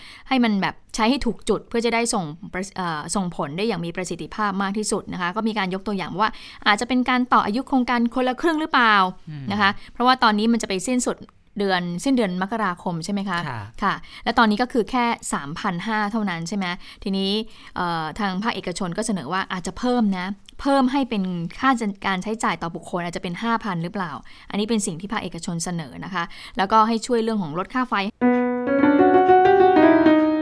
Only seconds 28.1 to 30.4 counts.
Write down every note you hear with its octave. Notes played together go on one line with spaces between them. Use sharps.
B3
C#4
C#4
D4
F#4
F#4
F#4
G4
F#4
D#4
E4
D#4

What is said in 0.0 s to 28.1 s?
ให้มันแบบใช้ให้ถูกจุดเพื่อจะได้ส่งส่งผลได้อย่างมีประสิทธิภาพมากที่สุดนะคะ ก็มีการยกตัวอย่างว่าอาจจะเป็นการต่ออายุโครงการคนละครึ่งหรือเปล่านะคะ เพราะว่าตอนนี้มันจะไปสิ้นสุดเดือนสิ้นเดือนมกราคมใช่ไหมคะค่ะและตอนนี้ก็คือแค่ 3,500 เท่านั้นใช่ไหม ทีนี้ทางภาคเอกชนก็เสนอว่าอาจจะเพิ่มนะเพิ่มให้เป็นค่า การใช้จ่ายต่อบุคคลอาจจะเป็น 5,000 หรือเปล่า อันนี้เป็นสิ่งที่ภาคเอกชนเสนอนะคะแล้วก็ให้ช่วยเรื่องของลดค่าไฟ